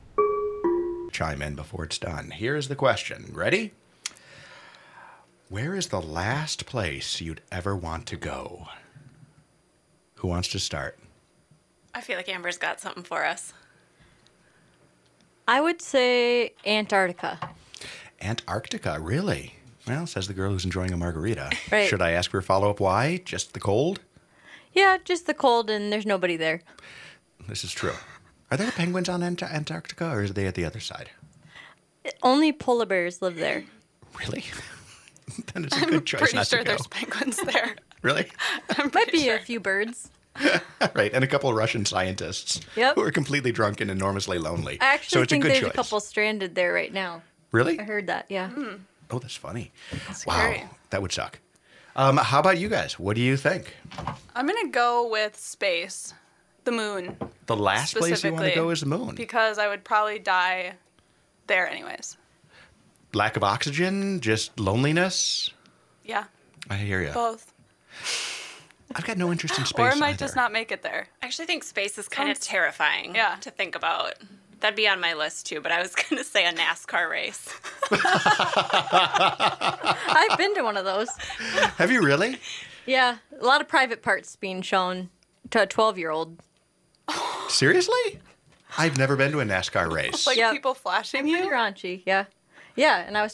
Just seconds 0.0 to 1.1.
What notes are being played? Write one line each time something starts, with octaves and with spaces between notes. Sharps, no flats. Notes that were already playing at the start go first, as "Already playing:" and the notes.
G#4
F4